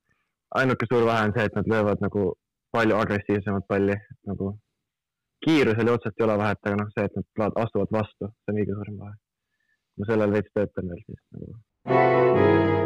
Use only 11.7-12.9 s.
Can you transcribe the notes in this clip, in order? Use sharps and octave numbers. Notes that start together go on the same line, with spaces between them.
C3 F4 F#4 A4 B4 E5
G2 D#3 C4 E4 G#4 A#4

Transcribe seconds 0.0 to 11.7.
ainuke suur vahe on see, et nad löövad nagu palju agressiivsemat palli, nagu kiirusel otsest ei ole vahet, aga noh, see, et nad astuvad vastu, see on kõige suurem vahe. ma sellel veits töötan veel siis nagu